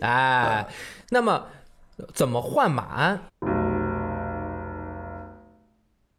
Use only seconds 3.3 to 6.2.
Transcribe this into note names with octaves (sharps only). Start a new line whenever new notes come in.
F1 B1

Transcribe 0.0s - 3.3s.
哎，那么怎么换马鞍？